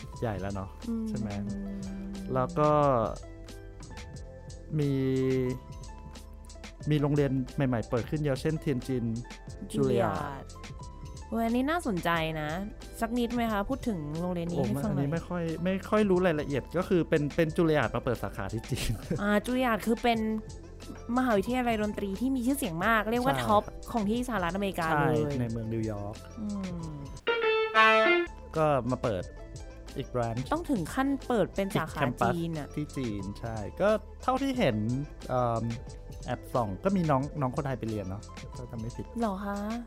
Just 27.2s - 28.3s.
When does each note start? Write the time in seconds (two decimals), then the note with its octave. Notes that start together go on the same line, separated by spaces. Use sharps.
27.28 A#4
27.43 A4
27.74 A3
28.06 F4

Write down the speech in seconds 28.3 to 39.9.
ก็มาเปิด อีก branch ต้องถึงขั้นเปิดเป็นสาขาอีกแคมปัส จีนอะที่จีนใช่ ก็ เท่าที่เห็นเอิ่มแอบส่องก็มีน้องน้องคนไทยไปเรียนเนาะถ้าจำไม่ผิด หรอคะ